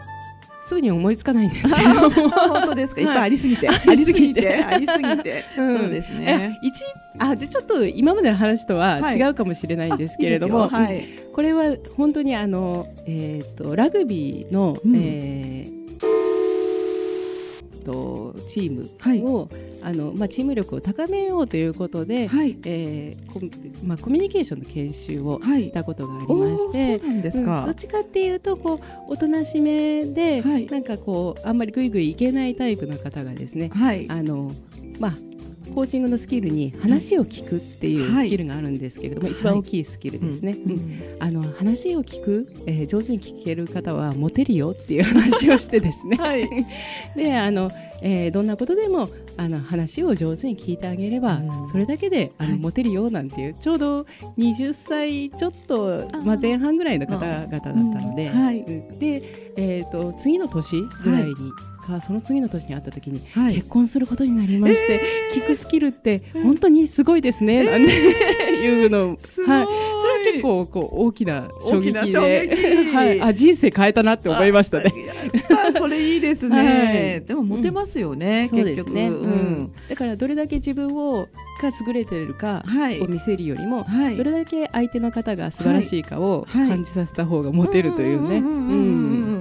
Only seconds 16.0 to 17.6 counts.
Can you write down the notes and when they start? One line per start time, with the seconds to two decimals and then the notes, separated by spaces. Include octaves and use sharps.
16.03 E4 F#4 A4